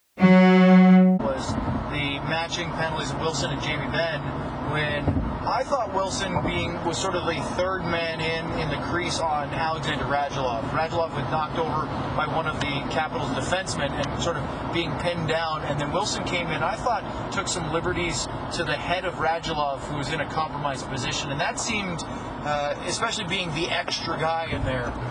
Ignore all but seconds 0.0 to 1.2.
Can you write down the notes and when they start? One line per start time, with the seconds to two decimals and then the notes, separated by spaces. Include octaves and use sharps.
0.20 F#3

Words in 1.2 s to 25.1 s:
was the matching penalties of Wilson and Jamie Benn when I thought Wilson being was sort of the third man in in the crease on Alexander Radulov. Radulov was knocked over by one of the Capitals defensemen and sort of being pinned down, and then Wilson came in. I thought took some liberties to the head of Radulov, who was in a compromised position, and that seemed, uh, especially being the extra guy in there,